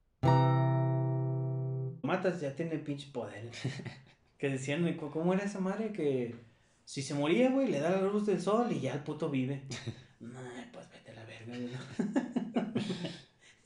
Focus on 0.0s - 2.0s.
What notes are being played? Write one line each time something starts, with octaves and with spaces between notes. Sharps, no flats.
C3 E3 A#5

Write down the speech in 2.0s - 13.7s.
matas, ya tiene pinche poderes. que decían, ¿cómo era esa madre? Que si se moría, güey, le da la luz del sol y ya el puto vive. No, pues vete a la verga, güey.